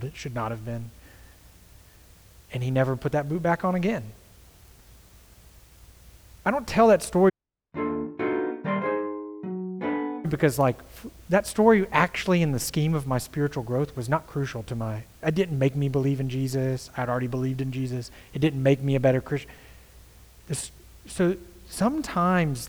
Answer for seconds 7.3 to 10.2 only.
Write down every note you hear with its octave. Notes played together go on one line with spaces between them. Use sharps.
D#2 D4 F4 A4
B3 D4 D#4 F4 F#4 A4
D#3 G3 A#4 D5 B5 C6
D#4 G#4 C5
F#3
B3 C#4 D4 A4 B4